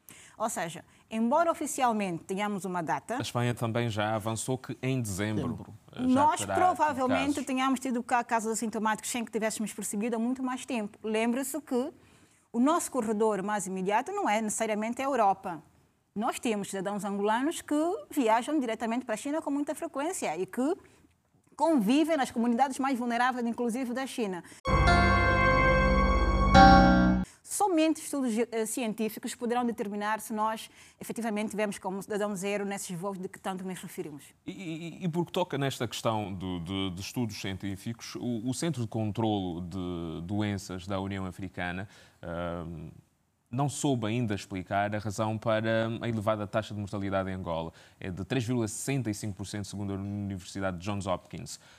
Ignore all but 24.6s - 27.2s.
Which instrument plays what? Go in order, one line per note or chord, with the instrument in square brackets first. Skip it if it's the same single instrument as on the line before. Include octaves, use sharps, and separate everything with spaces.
[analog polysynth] G1 C2 C#6 [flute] C5
[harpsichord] F4
[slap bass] B1 [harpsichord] C#4 G5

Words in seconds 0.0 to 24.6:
Ou seja, embora oficialmente tenhamos uma data, A Espanha também já avançou que em dezembro. nós provavelmente casos. tenhamos tido cá casos assintomáticos sem que tivéssemos percebido há muito mais tempo. Lembre-se que o nosso corredor mais imediato não é necessariamente a Europa. Nós temos cidadãos angolanos que viajam diretamente para a China com muita frequência e que convivem nas comunidades mais vulneráveis, inclusive da China.